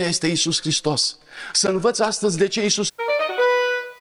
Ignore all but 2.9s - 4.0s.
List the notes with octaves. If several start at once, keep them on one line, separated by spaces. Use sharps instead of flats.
A#4
D5
D#5
F#4
B4